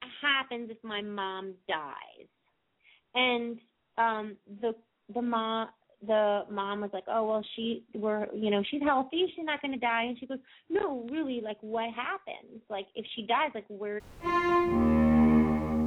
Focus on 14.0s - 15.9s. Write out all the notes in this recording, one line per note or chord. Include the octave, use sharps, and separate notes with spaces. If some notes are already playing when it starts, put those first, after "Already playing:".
F4
D#2